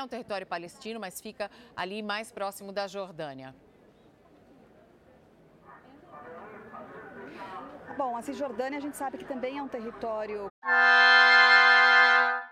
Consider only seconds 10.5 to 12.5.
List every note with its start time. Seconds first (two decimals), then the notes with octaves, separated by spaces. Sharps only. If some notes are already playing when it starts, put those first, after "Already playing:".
10.65 B3 F5 G5 A5 C6